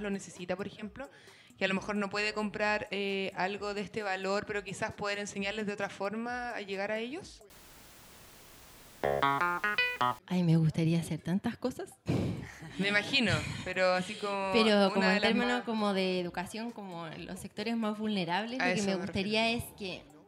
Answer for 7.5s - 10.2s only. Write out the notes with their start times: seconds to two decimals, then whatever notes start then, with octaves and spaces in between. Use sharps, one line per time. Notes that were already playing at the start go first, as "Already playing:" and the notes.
9.04 C#2
9.23 C#3
9.41 F3
9.64 G#3
9.78 B4
10.01 B2